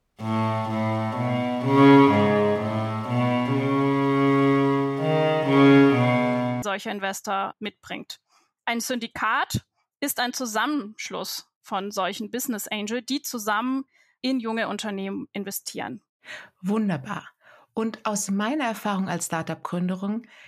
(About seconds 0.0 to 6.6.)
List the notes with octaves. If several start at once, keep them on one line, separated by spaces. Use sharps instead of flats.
A2
A2
B2
C#3
G#2
A2
B2
C#3
D#3
C#3
B2